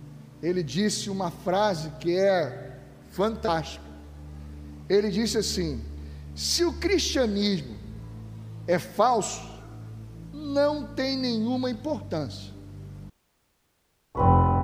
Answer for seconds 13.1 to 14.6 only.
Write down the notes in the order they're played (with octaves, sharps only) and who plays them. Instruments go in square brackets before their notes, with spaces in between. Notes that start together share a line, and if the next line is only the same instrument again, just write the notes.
[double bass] F1 [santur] C4 B4 C#6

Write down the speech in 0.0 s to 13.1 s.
ele disse uma frase que é fantástica. Ele disse assim: se o cristianismo é falso, não tem nenhuma importância.